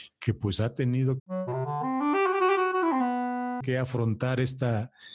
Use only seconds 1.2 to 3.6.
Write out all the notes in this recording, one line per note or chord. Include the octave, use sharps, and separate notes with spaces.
F#3
B2
C3
D3
C4
D4
G4
F#4
G4
F#4
G4
F#4
F#4
E4
C4
B3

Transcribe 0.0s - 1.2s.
que pues ha tenido